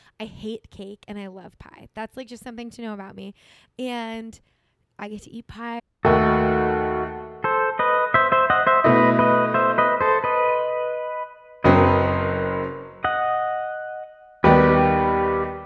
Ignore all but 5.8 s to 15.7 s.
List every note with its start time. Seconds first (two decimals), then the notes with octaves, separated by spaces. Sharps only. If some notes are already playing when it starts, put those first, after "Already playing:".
6.05 D#2 D#3 A3 F#4 A4
7.44 A4 C5
7.79 B4 D#5
8.14 C5 E5
8.32 C5 E5
8.50 D#5 F#5
8.67 C5 E5
8.84 B2 A3 E4 B4 D#5
9.19 B4 D#5
9.54 C5 E5
9.78 B4 D#5
10.01 A4 C5
10.24 B4 D#5
11.64 F#1 F#2 F#3 C4 B4 D#5
13.04 D#5 F#5
14.44 D#2 D#3 G3 B3 G4 B4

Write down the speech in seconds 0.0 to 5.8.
I hate cake and I love pie. That's like just something to know about me. And I get to eat pie.